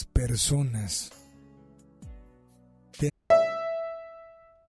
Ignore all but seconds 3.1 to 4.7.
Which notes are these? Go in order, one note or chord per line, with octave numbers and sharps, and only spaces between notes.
E5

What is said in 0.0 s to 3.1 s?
personas te